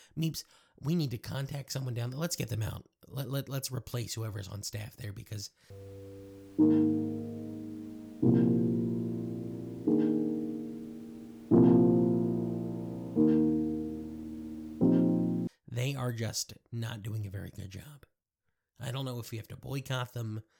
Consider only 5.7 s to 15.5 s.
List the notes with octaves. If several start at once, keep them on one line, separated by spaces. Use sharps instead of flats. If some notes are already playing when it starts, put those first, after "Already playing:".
Already playing: G2
G#2 D#3 A#3
C2 A#2 F3
D#3 A#3 D4 G#4
C2 A#2 F3 C4
D#2 D#3 A#3
A#2 F3 C4 D#4 G4